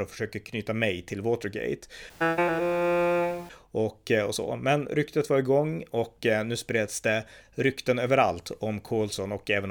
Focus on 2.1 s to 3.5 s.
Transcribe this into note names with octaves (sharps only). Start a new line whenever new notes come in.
E3
F3
E3
F3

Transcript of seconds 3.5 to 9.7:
och, eh, och så. Men ryktet var igång och eh, nu spreds det rykten överallt om Colson och även